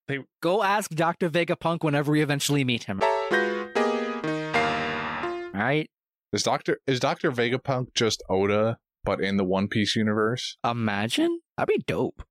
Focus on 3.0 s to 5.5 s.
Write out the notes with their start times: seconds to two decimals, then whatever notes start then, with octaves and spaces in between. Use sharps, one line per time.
3.01 G4 A4 C#5 E5 A5 A#5
3.31 G#3 F4 F#4 B4 G6 A#6
3.75 A#3 B3 G4 G#4 D#5
4.24 D#3 D#4
4.53 G1 D#2 A#3 F5 C7
5.23 F4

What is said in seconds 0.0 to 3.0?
They Go ask Doctor Vegapunk whenever we eventually meet him.